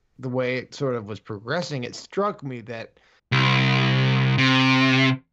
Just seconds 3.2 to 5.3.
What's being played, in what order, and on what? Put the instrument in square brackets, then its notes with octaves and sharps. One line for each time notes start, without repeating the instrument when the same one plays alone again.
[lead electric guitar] C2
C3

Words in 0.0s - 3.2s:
the way it sort of was progressing, it struck me that